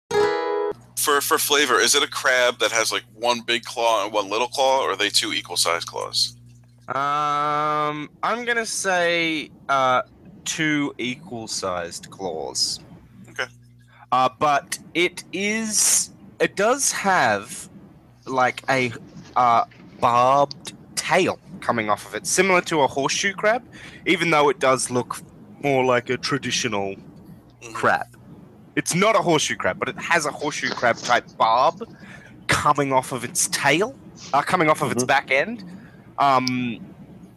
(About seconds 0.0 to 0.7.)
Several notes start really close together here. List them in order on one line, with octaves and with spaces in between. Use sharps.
A#4 G#4 D5 E4 B4